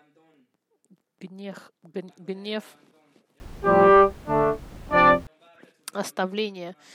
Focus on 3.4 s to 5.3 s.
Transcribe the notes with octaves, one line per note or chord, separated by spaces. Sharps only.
A2 F3 G3 C4 G4
D3 A3 D4
C3 F3 C4 D4 D5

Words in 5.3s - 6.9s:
оставление.